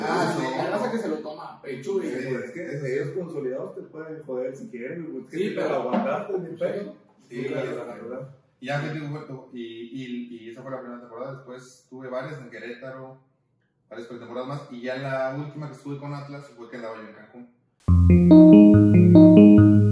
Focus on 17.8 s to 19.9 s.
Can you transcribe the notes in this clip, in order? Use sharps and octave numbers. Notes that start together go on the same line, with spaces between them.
F2
F3
D#4
G#3
G#2
F3
D#4
G#3
G#2